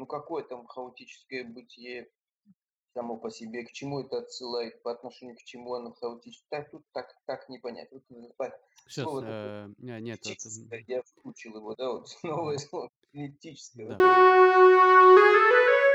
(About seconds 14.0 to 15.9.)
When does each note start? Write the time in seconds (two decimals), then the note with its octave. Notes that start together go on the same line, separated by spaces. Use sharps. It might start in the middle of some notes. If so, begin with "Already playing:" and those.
Already playing: F#4
15.17 G#4
15.34 A4
15.51 B4
15.68 C#5